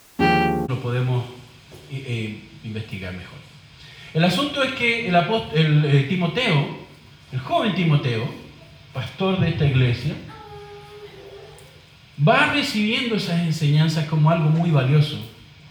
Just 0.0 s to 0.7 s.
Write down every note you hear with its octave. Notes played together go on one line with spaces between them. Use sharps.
D#2 D3 F3 G#3 G4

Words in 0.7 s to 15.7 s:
lo podemos eh, eh, investigar mejor. El asunto es que el, eh, Timoteo, el joven Timoteo, pastor de esta iglesia, va recibiendo esas enseñanzas como algo muy valioso.